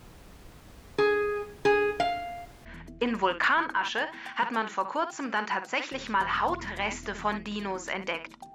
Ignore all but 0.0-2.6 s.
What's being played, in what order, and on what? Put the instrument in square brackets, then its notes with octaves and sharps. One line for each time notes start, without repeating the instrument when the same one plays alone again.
[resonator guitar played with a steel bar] G#4
G#4
F5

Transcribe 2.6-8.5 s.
In Vulkanasche hat man vor kurzem dann tatsächlich mal Hautreste von Dinos entdeckt.